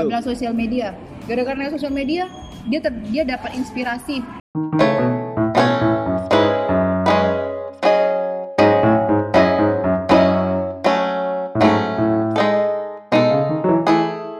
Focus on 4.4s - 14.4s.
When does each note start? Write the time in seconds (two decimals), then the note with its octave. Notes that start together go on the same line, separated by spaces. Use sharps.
4.55 D#3
4.73 D#3
4.79 C#3 E3 A3 C#5
4.98 B2
5.37 A2
5.55 B2 E3 A3 C#4 F#4 C#5
5.81 A2
6.06 F#2
6.31 G#2 G#3 C#4 E4 G#4 B4
6.69 F#2
7.06 G#3 C#4 E4 G#4 B4
7.83 F#3 C#4 G#4 D#5
8.58 G#2 F#3 C#4 G#4 D#5
8.83 A2
9.09 G#2
9.34 F#2 F#3 C#4 E4 G#4 D#5
9.58 G#2
9.84 F#2
10.09 F#2 F#3 C#4 E4 G#4 D#5
10.84 F#3 A3 C#4
11.55 A2
11.60 G#2 F#3 A3 C#4
11.98 A2
12.36 G#3 D#4 A4
13.12 B2 G#3 D#4 A4
13.31 C#3
13.49 D#3
13.64 F#3
13.69 E3
13.87 E3 A3 E4 G#4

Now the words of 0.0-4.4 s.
bapak bilang sosial media, gara-gara sosial media dia ter- dia dapat inspirasi.